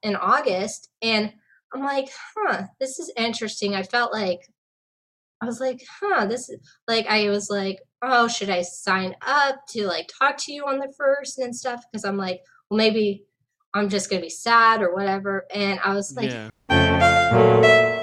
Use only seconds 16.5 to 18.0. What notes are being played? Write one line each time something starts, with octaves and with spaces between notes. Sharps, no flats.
F2 C#3 F3 A3 G5
F5
A#2 F#3 A3
E5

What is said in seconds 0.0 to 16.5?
in August, and I'm like, huh, this is interesting. I felt like, I was like, huh, this is like, I was like, oh, should I sign up to like talk to you on the first and stuff? Because I'm like, well, maybe I'm just going to be sad or whatever. And I was like, yeah.